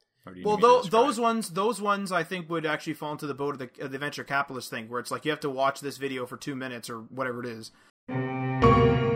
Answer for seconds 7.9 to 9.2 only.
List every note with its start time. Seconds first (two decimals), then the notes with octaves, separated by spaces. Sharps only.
8.09 C3
8.62 D2 G#2 B2 A#3 C#6